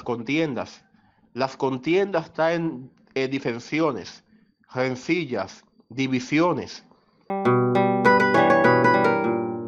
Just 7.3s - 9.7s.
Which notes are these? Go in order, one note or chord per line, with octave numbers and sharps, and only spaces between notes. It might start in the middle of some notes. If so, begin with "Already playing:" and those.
Already playing: G3
B2
G3
G2 B4
B4
E3 G3 C#5
C#5
B2 B4
B4
G3
A#4
A#2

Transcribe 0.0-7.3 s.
contiendas. Las contiendas traen eh, disensiones, rencillas, divisiones